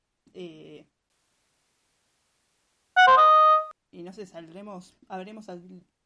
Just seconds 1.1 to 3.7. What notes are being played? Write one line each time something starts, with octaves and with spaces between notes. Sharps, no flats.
F#5
C5
D#5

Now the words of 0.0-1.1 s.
Eh,